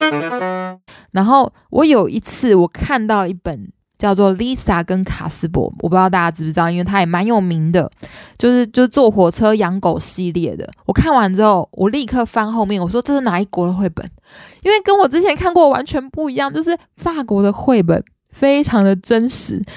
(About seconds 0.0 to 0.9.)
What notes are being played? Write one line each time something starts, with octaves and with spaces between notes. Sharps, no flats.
D#4
D3
E3
B3
F#3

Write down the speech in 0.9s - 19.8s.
然后我有一次我看到一本。叫做 Lisa 跟卡斯伯，我不知道大家知不知道，因为他也蛮有名的，就是就是坐火车养狗系列的。我看完之后，我立刻翻后面，我说这是哪一国的绘本？因为跟我之前看过完全不一样，就是法国的绘本非常的真实。